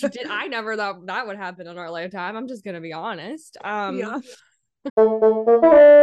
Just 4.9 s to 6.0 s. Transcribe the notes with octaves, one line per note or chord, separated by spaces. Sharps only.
A3
A3
A#3
E4
D4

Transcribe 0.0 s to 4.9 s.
did i never thought that would happen in our lifetime i'm just gonna be honest. Um yeah